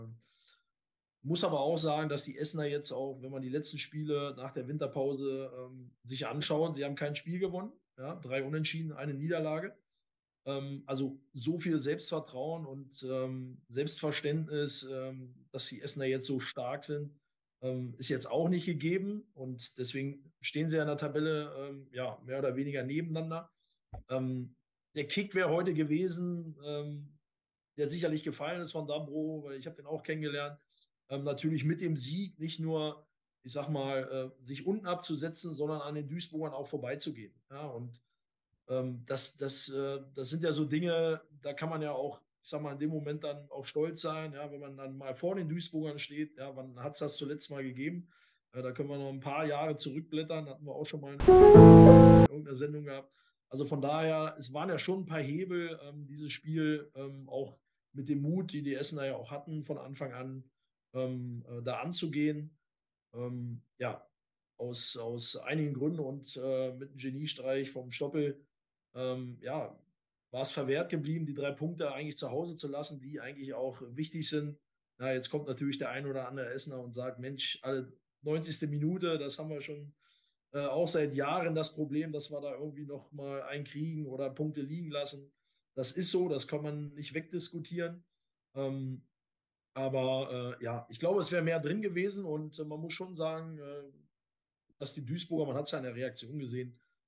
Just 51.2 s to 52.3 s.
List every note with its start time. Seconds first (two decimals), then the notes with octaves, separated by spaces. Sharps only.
51.28 F#4
51.41 G#4
51.54 A2 E3 A4
51.86 C5